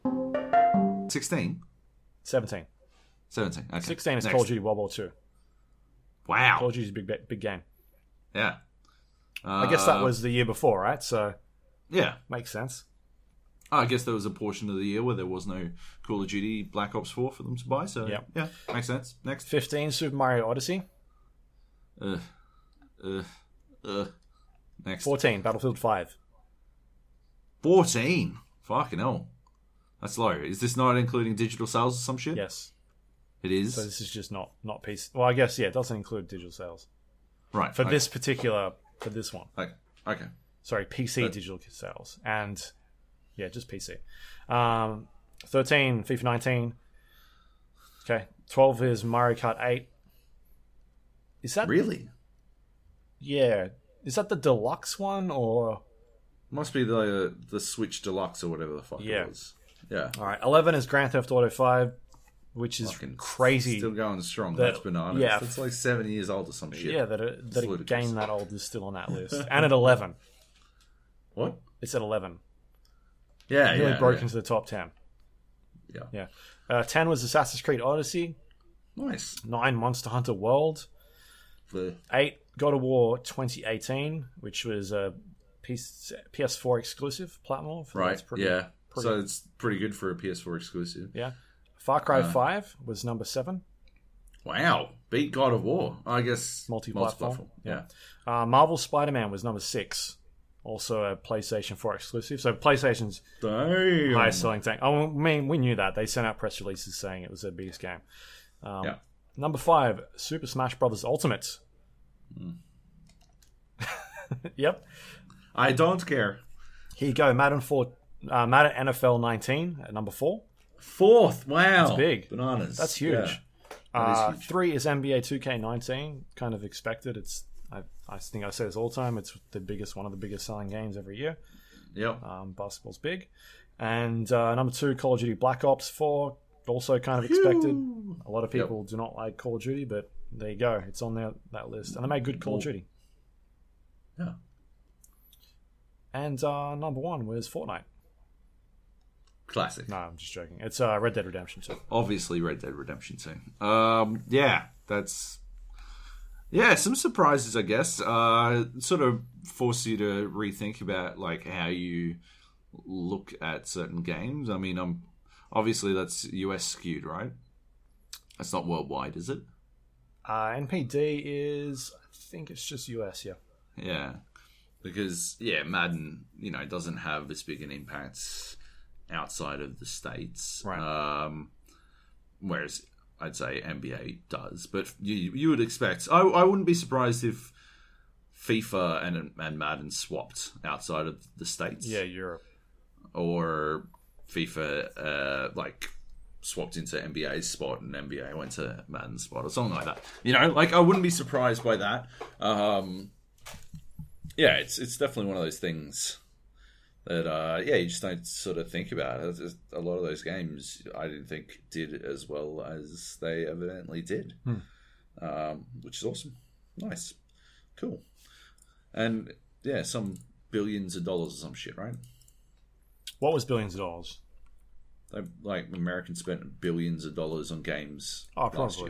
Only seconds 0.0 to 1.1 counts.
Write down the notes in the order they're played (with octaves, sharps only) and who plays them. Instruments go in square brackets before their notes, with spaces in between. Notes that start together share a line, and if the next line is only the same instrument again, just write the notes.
[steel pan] C4
D5
F5
G3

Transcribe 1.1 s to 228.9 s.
16? 17. 17. Okay. 16 is Next. Call of Duty World War 2. Wow. Call of Duty's a big, big game. Yeah. Uh, I guess that was the year before, right? So, Yeah. makes sense. I guess there was a portion of the year where there was no Call of Duty Black Ops 4 for them to buy, so Yeah. yeah, makes sense. Next. 15, Super Mario Odyssey. Uh, uh, uh. Next. 14, Battlefield 5. 14. Fucking hell. That's low. Is this not including digital sales or some shit? Yes. It is So this is just not not PC. Well, I guess yeah, it doesn't include digital sales right for okay. this particular for this one. Okay. okay. Sorry, PC But- digital sales and yeah, just PC. Um, Thirteen, FIFA 19. Okay, twelve is Mario Kart 8. Is that Really? Yeah, is that the deluxe one or? Must be the the Switch Deluxe or whatever the fuck Yeah. it was. Yeah. All right, eleven is Grand Theft Auto 5, which is Fucking crazy. Still going strong. That- That's bananas. yeah. It's like seven years old or some shit. Yeah, that a, that a game that old is still on that list, and at eleven, What? it's at eleven. Yeah, Nearly yeah. broke yeah. into the top ten. Yeah. Yeah, uh, ten was Assassin's Creed Odyssey. Nice. Nine, Monster Hunter World. The- Eight, God of War 2018, which was a PS- PS4 exclusive platform. Right. pretty- yeah. pretty- So it's pretty good for a PS4 exclusive. yeah. Far Cry Uh, 5 was number seven. Wow. Beat God of War. I guess Multi-platform. Yeah. Uh, Marvel Spider Man was number six. Also a PlayStation 4 exclusive. So PlayStation's Damn. highest selling thing. Oh, I mean, we knew that. They sent out press releases saying it was their biggest game. Um, Yeah. Number five, Super Smash Brothers Ultimate. Hmm. yep. I don't care. Here you go. Madden 4, uh, Madden NFL 19 at number four. Fourth. Wow. That's big. Bananas. That's huge. Yeah. That is Uh, huge. Three is NBA 2K19. Kind of expected. It's I, I think I say this all the time. It's the biggest, one of the biggest selling games every year. Yep. Um, basketball's big. And uh, number two, Call of Duty Black Ops 4. Also kind of expected. A lot of people do not like Call of Duty, but there you go. It's on there, that list. And they made good Call of Duty. Yeah. And uh, number one was Fortnite. Classic. No, I'm just joking. It's uh, Red Dead Redemption 2. Obviously, Red Dead Redemption 2. Um, yeah, that's. Yeah, some surprises, I guess. Uh, sort of force you to rethink about like how you look at certain games. I mean, I'm obviously that's US skewed, right? That's not worldwide, is it? Uh, NPD is, I think it's just US, yeah. Yeah, because yeah, Madden, you know, doesn't have as big an impact outside of the states, Right. Um, whereas I'd say NBA does, but you you would expect. I I wouldn't be surprised if FIFA and and Madden swapped outside of the states, Yeah, Europe. or FIFA uh, like swapped into NBA's spot and NBA went to Madden's spot or something like that. You know, like I wouldn't be surprised by that. Um, yeah, it's it's definitely one of those things that uh, yeah you just don't sort of think about. A lot of those games I didn't think did as well as they evidently did, um, which is awesome. Nice, cool, and yeah, some billions of dollars or some shit, right? What was billions of dollars? They, like Americans spent billions of dollars on games Oh, last probably.